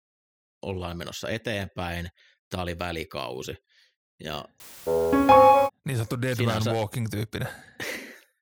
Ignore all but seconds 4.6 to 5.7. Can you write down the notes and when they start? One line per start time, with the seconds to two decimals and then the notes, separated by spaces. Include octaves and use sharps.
4.87 E2
5.13 C#4
5.29 C4 G#5 C#6
5.53 C#4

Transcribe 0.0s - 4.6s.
ollaan menossa eteenpäin, tämä oli välikausi. Ja